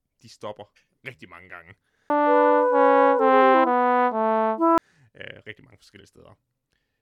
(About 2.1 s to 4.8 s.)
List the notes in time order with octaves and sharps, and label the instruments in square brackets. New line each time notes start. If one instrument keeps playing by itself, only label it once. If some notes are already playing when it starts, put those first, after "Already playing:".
Already playing: [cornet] D4
[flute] B4
[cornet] C#4
[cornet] C4 [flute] A4
[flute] G#4
G4
E4
[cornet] B3
A3
[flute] E4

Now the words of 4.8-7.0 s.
Øh, rigtig mange forskellige steder.